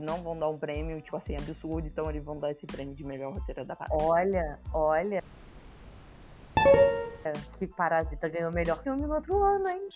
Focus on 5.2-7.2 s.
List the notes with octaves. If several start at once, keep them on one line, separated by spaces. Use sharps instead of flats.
A5
C#5
A#4